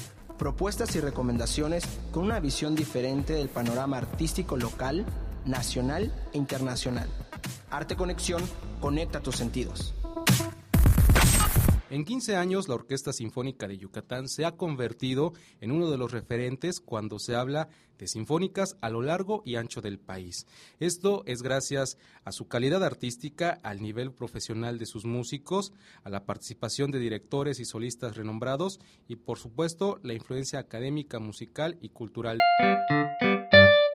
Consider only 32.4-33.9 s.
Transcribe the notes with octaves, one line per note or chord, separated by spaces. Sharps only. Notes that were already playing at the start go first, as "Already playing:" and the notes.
Already playing: F5
G3 B3
D3
G3 B3
G2 D5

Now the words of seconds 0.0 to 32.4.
Propuestas y recomendaciones con una visión diferente del panorama artístico local, nacional e internacional. Arte Conexión conecta tus sentidos. En 15 años, la Orquesta Sinfónica de Yucatán se ha convertido en uno de los referentes cuando se habla de sinfónicas a lo largo y ancho del país. Esto es gracias a su calidad artística, al nivel profesional de sus músicos, a la participación de directores y solistas renombrados y, por supuesto, la influencia académica, musical y cultural